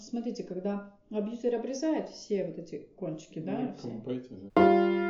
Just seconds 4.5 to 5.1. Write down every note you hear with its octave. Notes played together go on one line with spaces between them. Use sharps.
G3 F4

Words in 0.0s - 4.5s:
смотрите, когда абьюзер обрезает все вот эти кончики, да, некому пойти, да.